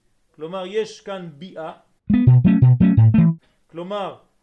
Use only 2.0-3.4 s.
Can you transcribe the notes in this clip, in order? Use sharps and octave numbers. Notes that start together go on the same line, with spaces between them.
G#3 B3
B2
F#3 A3 C#4
B2
F#3 A3 C#4
A2
E3 A3